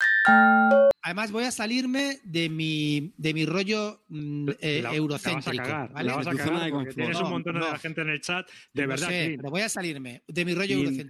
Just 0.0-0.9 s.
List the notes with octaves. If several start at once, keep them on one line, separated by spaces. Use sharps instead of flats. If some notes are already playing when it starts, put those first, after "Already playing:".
G6 A6 A#6
A3 G5 F6
C#5